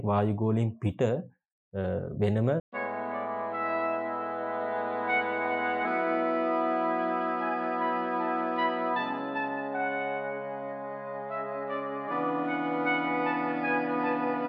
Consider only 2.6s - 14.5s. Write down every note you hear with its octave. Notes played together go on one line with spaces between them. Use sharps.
A2 G#3 B3 E4 C#5
D5
E5
F#5
F#5
F#3 B3 E4
G#5
B5
A5
B5
C#3 G#3 C#4 A5
A5
F#5
E5
D5
C#3 E3 B3 D4 D5
F#5
F#5
A5
G#5
A5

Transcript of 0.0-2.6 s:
වායුගෝලින් පිට වෙනම